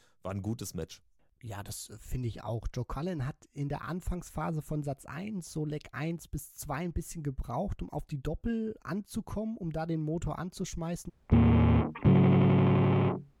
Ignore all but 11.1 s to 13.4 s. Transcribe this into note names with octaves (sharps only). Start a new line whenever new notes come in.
D#2 A2 A#3
G#2 C#3 F#3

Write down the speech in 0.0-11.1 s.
War ein gutes Match. Ja, das äh, finde ich auch. Joe Cullen hat in der Anfangsphase von Satz 1, so Leck 1 bis 2 ein bisschen gebraucht, um auf die Doppel anzukommen, um da den Motor anzuschmeißen.